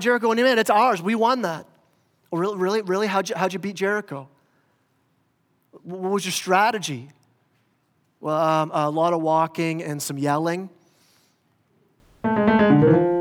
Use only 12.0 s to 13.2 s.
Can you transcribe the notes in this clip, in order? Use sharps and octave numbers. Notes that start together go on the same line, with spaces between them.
A3
G#3
A3
G#3
D3
D#3
E3
F3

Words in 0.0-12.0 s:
of Jericho and, man, it's ours. We won that. Really, really, really? How'd you, how'd you beat Jericho? What was your strategy? Well, um, a lot of walking and some yelling.